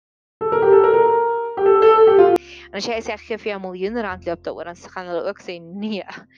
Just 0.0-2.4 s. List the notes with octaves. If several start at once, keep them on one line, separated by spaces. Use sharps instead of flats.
A4
A#4
G4
A4
A#4
A#4
G4
A4
A4
A4
G4
F4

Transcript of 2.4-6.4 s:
En as jy sê ek gee vir jou 'n miljoen rand loop daaroor, dan gaan hulle ook sê nee.